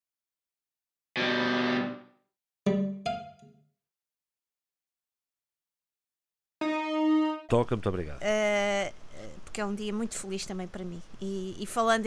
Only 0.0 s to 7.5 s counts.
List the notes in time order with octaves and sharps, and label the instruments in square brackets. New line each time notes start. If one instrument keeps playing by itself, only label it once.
[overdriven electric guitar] B2 G3
[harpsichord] G3
F5
[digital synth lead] D#4